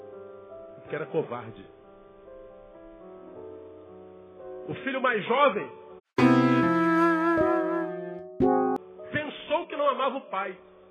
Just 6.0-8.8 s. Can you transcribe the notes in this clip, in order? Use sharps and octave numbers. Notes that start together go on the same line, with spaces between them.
C3 B3 C4 E4
F3
F#4 D#5
C4 F#4 G#4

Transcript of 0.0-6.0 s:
Porque era covarde. O filho mais jovem